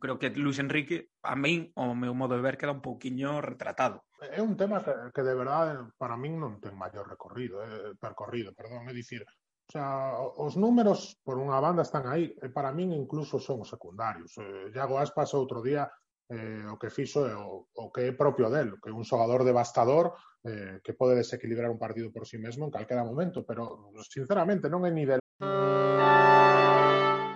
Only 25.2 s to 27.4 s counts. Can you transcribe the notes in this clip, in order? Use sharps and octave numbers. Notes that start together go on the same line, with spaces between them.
C#3 G3
E4 F#4 A5
A4